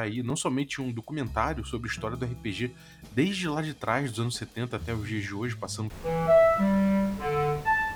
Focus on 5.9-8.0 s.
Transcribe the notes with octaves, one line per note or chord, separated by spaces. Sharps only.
E3
E5
G3
D3
A5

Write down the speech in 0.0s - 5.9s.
aí não somente um documentário sobre a história do RPG desde lá de trás, dos anos 70 até os dias de hoje, passando